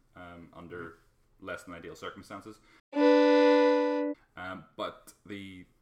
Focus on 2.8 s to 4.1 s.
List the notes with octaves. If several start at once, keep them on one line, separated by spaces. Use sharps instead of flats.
D4 B4